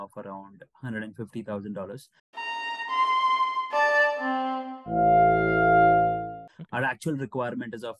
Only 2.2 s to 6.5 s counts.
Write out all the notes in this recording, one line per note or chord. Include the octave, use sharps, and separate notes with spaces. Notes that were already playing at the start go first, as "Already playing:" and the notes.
A#5
C6
D5 A5
C4
A1 F5